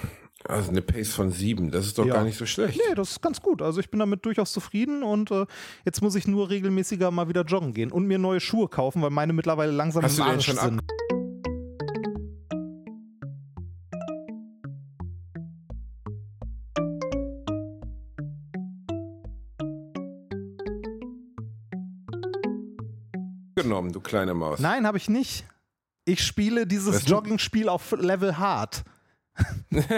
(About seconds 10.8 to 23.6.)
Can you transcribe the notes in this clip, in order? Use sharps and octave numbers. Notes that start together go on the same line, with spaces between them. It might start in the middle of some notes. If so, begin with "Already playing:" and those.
Already playing: D#2
A4
A#4
F#3 B3 B4
D#2 B3 B4
D3 A4
G#4
A3 A4
G#3 G#4
D#2
F3 D#4 D#5
A3
C#3
F2
F3 D#5
E5
D#4 D#5
A3
C#3
F2
E3
A1
G#2
A1
E3 D4 D5
C5
A1 C#4 C#5
G#2 D#4 D#5
A1
D3
F#3
G2 E4 E5
G#1
D3 D#4 D#5
F#3 C#4 C#5
G2 G3 G4
G4
G#1 G#3 G#4
A3 A4
B3
A2
F#3
A2 F4
F#4
G4
G#3 B3 G#4
A2
F#3